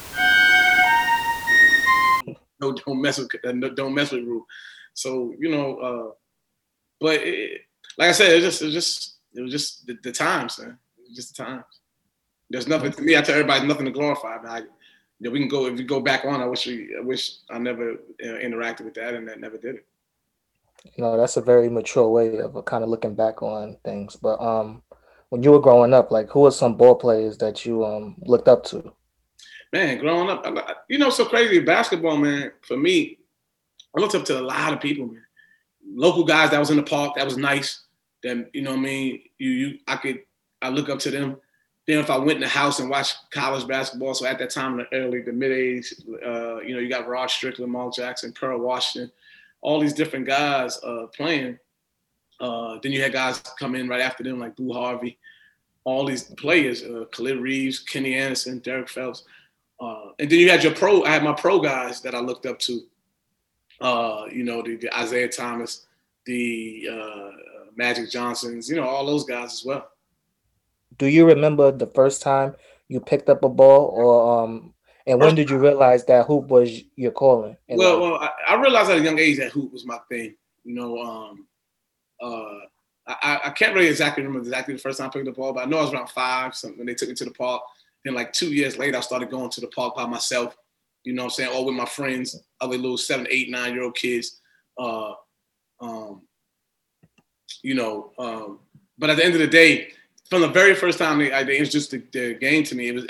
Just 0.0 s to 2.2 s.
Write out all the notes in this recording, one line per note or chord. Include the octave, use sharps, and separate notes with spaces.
F#5 G6
A#5
A#6
C6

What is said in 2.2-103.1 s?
no don't mess with no, don't mess with rule. So you know, uh, but it, like I said, it was just it was just it was just the, the times, man. Just the times. There's nothing to me. I tell everybody nothing to glorify. But I, you know, we can go if we go back on. I wish we, I wish I never uh, interacted with that and that never did it. You know, that's a very mature way of uh, kind of looking back on things. But um, when you were growing up, like who were some ball players that you um looked up to? Man, growing up, you know, so crazy basketball, man. For me, I looked up to a lot of people, man local guys that was in the park that was nice. Then you know what I mean. You you I could I look up to them. Then if I went in the house and watched college basketball, so at that time in the early the mid '80s, uh, you know you got Rod Strickland, Mark Jackson, Pearl Washington, all these different guys uh, playing. Uh, then you had guys come in right after them like Boo Harvey, all these players, uh, Khalid Reeves, Kenny Anderson, Derek Phelps, uh, and then you had your pro. I had my pro guys that I looked up to uh, you know, the, the, Isiah Thomas, the uh, Magic Johnsons, you know, all those guys as well. Do you remember the first time you picked up a ball, or um, and when did you realize that hoop was your calling? Well, well, I, I, realized at a young age that hoop was my thing. You know, um, uh, I, I can't really exactly remember exactly the first time I picked up the ball, but I know I was around five something when they took me to the park. Then, like two years later, I started going to the park by myself you know what I'm saying, or with my friends, other little seven, eight, nine year old kids. Uh, um, you know, um, but at the end of the day, from the very first time they, they introduced the, the, game to me, it was